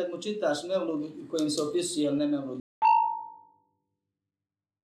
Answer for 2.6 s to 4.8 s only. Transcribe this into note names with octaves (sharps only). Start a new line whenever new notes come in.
A5 A#5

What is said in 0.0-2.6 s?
kad mu čitaš Mevlud kojim se opisuje, ili ne Mevlud,